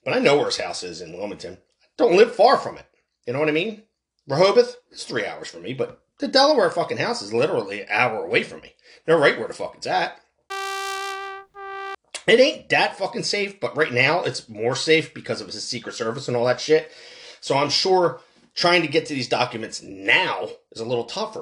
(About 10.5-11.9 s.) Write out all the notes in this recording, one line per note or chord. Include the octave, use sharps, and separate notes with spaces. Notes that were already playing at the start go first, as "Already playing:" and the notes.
Already playing: G4
G4